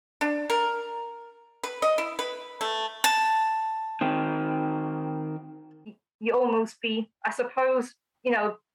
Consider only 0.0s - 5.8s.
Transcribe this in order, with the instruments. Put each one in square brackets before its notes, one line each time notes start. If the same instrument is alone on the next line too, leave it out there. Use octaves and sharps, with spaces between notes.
[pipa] D4
A#4
B4
D#5
E4
B4
A3
[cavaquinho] A5
[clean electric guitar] D#3 C4